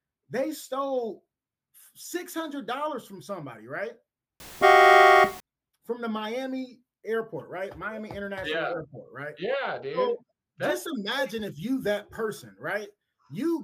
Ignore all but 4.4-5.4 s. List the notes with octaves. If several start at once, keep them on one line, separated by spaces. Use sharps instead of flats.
F#4 G4 D#5 F5 C#6